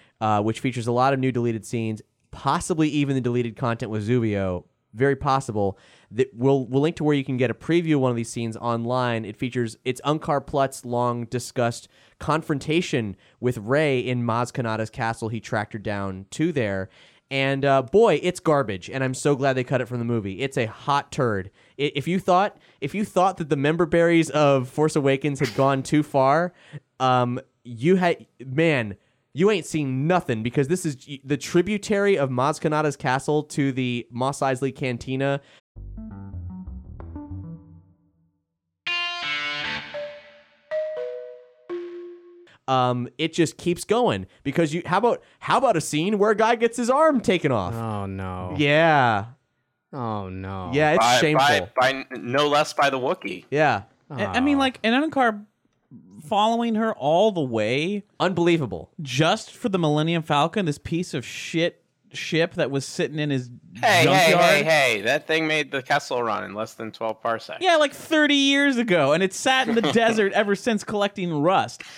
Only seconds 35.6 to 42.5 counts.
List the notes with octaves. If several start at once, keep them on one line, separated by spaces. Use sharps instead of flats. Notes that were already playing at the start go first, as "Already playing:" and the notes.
G1
A3
G2
F2
F#3
C2
D#1
E2
D4
F#2
E3
F4
D3
D2
D5
D#5
B4
F4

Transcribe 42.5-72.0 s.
Um, it just keeps going because you. How about how about a scene where a guy gets his arm taken off? Oh no. Yeah, Oh no. yeah, it's by, shameful. by, by no less by the Wookiee. yeah, I I mean, like an Unkar following her all the way unbelievable. just for the Millennium Falcon, this piece of shit ship that was sitting in his Hey, junkyard. hey, hey, hey! That thing made the Kessel run in less than twelve parsecs. Yeah, like 30 years ago, and it sat in the desert ever since collecting rust.